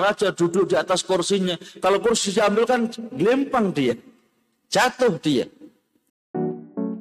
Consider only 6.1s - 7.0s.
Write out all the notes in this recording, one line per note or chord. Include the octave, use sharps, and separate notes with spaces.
E3 G3 A#3 D4 F#4
F#3 A3 C#4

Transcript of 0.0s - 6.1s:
raja duduk di atas kursinya. Kalau kursi diambil kan lempang dia. Jatuh dia.